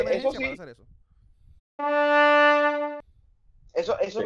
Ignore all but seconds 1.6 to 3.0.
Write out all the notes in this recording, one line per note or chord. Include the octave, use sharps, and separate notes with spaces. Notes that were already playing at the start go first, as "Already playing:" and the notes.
D4